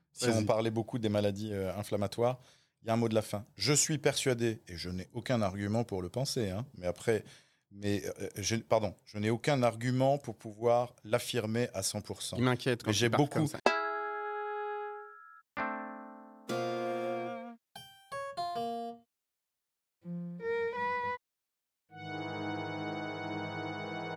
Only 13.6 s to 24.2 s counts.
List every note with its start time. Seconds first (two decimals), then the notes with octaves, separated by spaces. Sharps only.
13.66 E4 G#4 E6 F6 G#6
15.57 A3 C4 D4
16.49 B2 A#3 F4 C5
17.76 G5
18.12 C#5
18.37 F4
18.56 A#3
20.04 F3
20.43 A#4
20.76 B4
21.91 G#2 D#3 E3 F#5